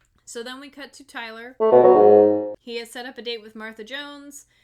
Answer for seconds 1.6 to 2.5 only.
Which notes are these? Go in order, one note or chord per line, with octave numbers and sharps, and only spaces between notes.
A3
B2
F#3
G#2